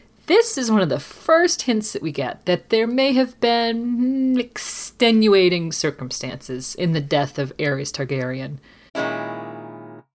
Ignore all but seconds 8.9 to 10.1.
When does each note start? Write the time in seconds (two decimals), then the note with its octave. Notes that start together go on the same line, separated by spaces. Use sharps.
8.95 A#2 D#3 G#3 C#4 E4